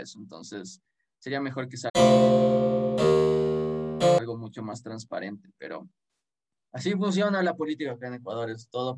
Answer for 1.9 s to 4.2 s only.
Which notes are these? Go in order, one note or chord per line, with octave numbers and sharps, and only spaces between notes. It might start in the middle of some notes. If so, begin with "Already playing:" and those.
D2 C3 F3 B4
D#2 D#3
D3 F3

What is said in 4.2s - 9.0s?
algo mucho más transparente, pero así funciona la política acá en Ecuador, es todo